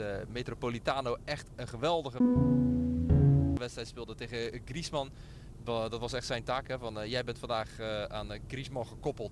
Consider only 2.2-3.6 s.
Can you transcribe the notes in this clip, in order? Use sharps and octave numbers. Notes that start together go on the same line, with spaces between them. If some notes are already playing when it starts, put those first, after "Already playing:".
Already playing: B3
E2 C#3
E2 C#3